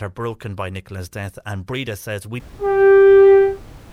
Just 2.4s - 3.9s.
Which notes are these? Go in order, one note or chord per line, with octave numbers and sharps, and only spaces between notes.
G4